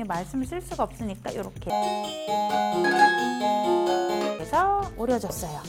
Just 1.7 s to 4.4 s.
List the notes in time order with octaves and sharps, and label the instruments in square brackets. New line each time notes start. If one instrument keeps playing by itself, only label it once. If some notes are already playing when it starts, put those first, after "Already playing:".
Already playing: [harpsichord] G#3 [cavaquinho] F#5
[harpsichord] F#4
D#4
G#3
[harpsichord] G#3 [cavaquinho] F#5
[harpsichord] F3
[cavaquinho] G#5
F#5
[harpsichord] F#4 [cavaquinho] G#5
[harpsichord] B3
G#3
F3
[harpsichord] C#4 [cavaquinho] F#5
[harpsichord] G#3
[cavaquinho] D#5